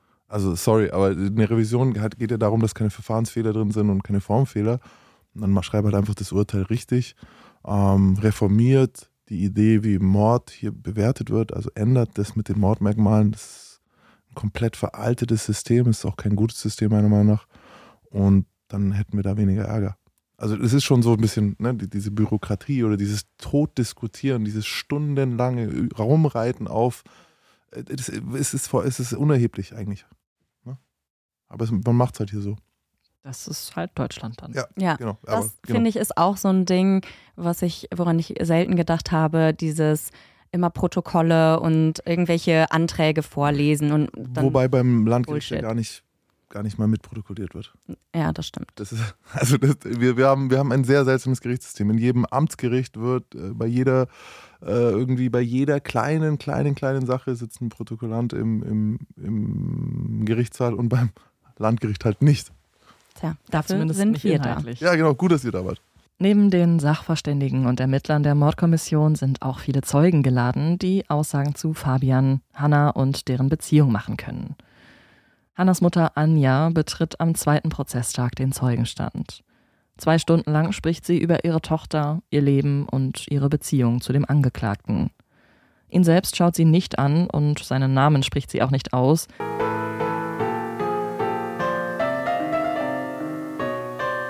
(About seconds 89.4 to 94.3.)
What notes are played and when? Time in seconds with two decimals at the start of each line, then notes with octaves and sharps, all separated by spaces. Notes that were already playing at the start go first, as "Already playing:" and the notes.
Already playing: A2 E3 G#4 A#4
89.60 A2 A4 B4
90.00 E3 A4 B4
90.39 A#2 G4 A4
90.80 F3 G#4
91.19 A#2 G4 A4
91.59 F3 C5 D5
91.99 C3 D5 E5
92.26 D#5 F5
92.40 D#3
92.53 E5
92.64 F5
92.76 C3 D5 E5
93.20 D#3
93.59 B2 C#5 D#5
93.99 C5 D5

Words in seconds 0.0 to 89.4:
Also sorry, aber eine Revision geht ja darum, dass keine Verfahrensfehler drin sind und keine Formfehler. Und dann schreibt halt einfach das Urteil richtig, ähm, reformiert die Idee, wie Mord hier bewertet wird, also ändert das mit den Mordmerkmalen. Das ist ein komplett veraltetes System, ist auch kein gutes System meiner Meinung nach. Und dann hätten wir da weniger Ärger. Also es ist schon so ein bisschen ne, diese Bürokratie oder dieses Totdiskutieren, dieses stundenlange Raumreiten auf, äh, es ist, es ist unerheblich eigentlich. Ne? Aber es, man macht es halt hier so. Das ist halt Deutschland dann. Ja, ja genau. das genau. finde ich ist auch so ein Ding, was ich, woran ich selten gedacht habe, dieses immer Protokolle und irgendwelche Anträge vorlesen und Wobei beim Landgericht ja gar nicht gar nicht mal mitprotokolliert wird. Ja, das stimmt. Das ist, also das, wir, wir, haben, wir haben ein sehr seltsames Gerichtssystem. In jedem Amtsgericht wird äh, bei jeder, äh, irgendwie bei jeder kleinen, kleinen, kleinen Sache sitzt ein Protokollant im, im, im Gerichtssaal und beim Landgericht halt nicht. Tja, dafür sind wir da. Ja, genau, gut, dass ihr da wart. Neben den Sachverständigen und Ermittlern der Mordkommission sind auch viele Zeugen geladen, die Aussagen zu Fabian, Hanna und deren Beziehung machen können. Hannas Mutter Anja betritt am zweiten Prozesstag den Zeugenstand. Zwei Stunden lang spricht sie über ihre Tochter, ihr Leben und ihre Beziehung zu dem Angeklagten. Ihn selbst schaut sie nicht an und seinen Namen spricht sie auch nicht aus,